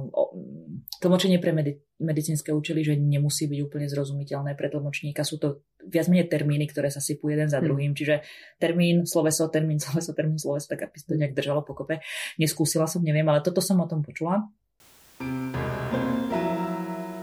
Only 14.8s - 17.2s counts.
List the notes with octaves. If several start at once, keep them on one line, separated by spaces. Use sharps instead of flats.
C3 D7
E1 C2 G#3
A#3 C4 C5
F3 F#3 E4 A#4 E5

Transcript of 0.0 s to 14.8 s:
tlmočenie pre medi- medicínske účely, že nemusí byť úplne zrozumiteľné pre tlmočníka. Sú to viac menej termíny, ktoré sa sypú jeden za hm. druhým. Hmm. Čiže termín, sloveso, termín, sloveso, termín, sloveso, tak aby to nejak držalo pokope. Neskúsila som, neviem, ale toto som o tom počula.